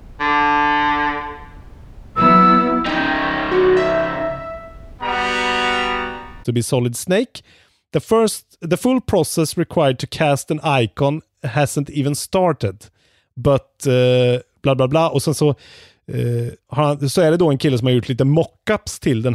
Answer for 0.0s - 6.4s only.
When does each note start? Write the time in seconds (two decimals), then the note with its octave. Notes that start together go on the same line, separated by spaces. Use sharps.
0.21 D3
2.16 F#3 B3 E4 E6
2.86 C#3 D#4 G5
3.51 F#4
3.77 E5
5.02 G3 B3 F#4 A#5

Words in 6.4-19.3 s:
to be Solid Snake The first, the full process required to cast an icon hasn't even started. But eh, bla bla bla. Och sen så, har han, så är det då en kille som har gjort lite mockups till den